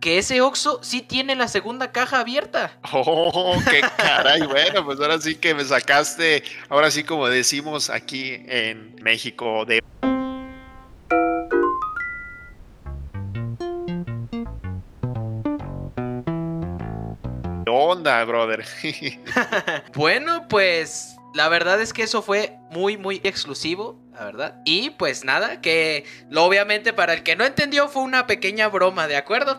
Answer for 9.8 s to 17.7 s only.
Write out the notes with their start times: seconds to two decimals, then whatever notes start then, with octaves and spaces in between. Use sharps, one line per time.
10.03 C4
11.10 E4 B4 F5 E6 F6 D7
11.51 D4 F4 G4 A#4 F#6
11.63 C6
11.82 D#6
11.96 F6 B6
12.86 C#2
13.14 G2
13.35 A#2
13.60 F4
13.88 F3
14.07 A#2
14.33 A#3
14.46 A1
14.64 F#2
15.03 B2
15.15 A2
15.45 D4
15.59 F#1
15.97 B2
16.27 E3
16.62 F2
16.79 A1
17.24 B1
17.44 F2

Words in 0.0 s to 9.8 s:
Que ese Oxxo sí tiene la segunda caja abierta. ¡Oh, qué caray! bueno, pues ahora sí que me sacaste, ahora sí como decimos aquí en México, de